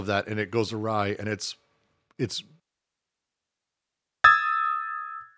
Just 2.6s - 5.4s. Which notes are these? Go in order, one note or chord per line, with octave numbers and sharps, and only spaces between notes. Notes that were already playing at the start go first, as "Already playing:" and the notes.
D#6 E6 G#6 A6